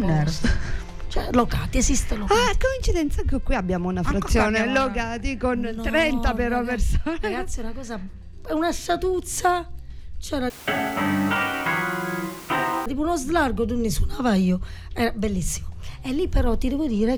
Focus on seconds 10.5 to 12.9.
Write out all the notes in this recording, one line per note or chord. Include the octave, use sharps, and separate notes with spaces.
A3 C#4 G#4 E5 F#5 G5
G2 D3 A3 C#4 D#4 E4
C#4 D#4 F#4 G4 A#4 B4
E3 F#3 F4 G#4 B4 C#5
B3 E4 G4 C5 A5 A#5